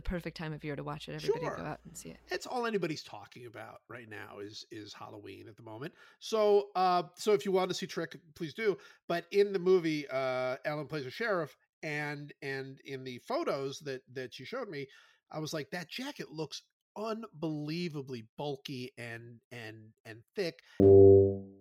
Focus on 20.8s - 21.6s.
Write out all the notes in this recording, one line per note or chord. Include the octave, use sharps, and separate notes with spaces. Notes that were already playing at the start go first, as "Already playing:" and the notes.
Already playing: G2